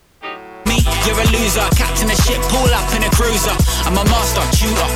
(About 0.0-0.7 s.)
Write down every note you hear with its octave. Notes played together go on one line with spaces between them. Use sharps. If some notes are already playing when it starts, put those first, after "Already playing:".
A2 F#3 D#4 G4